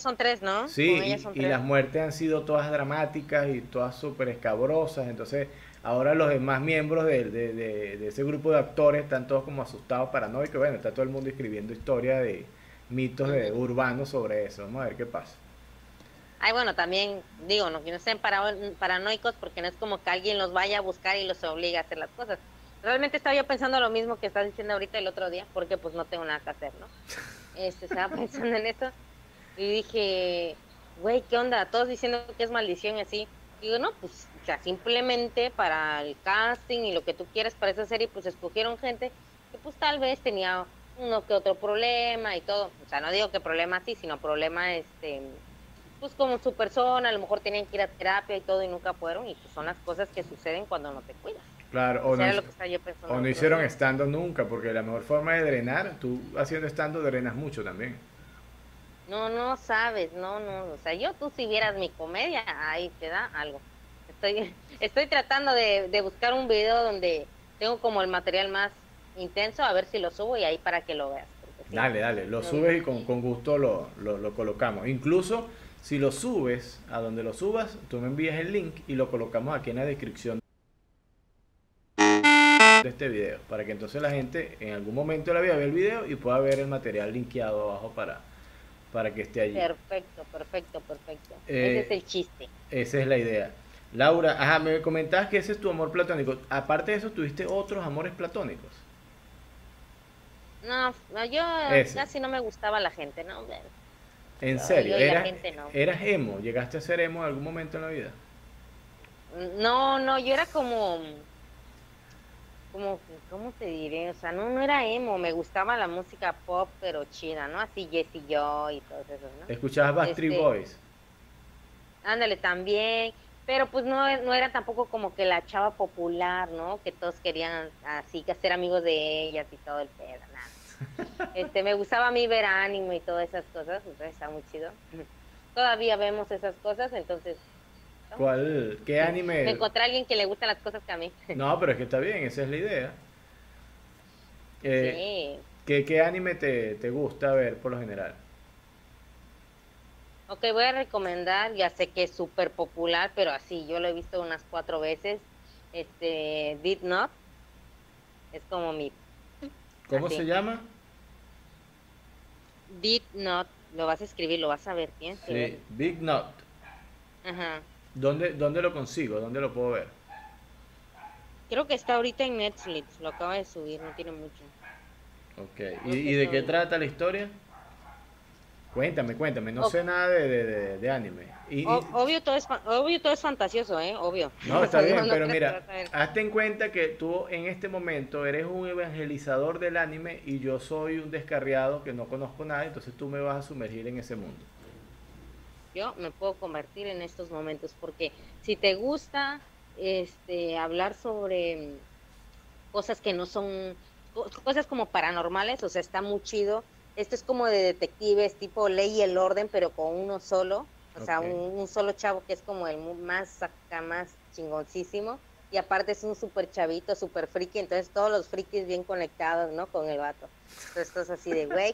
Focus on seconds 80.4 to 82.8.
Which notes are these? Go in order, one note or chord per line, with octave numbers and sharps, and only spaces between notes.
G#2
D4
A3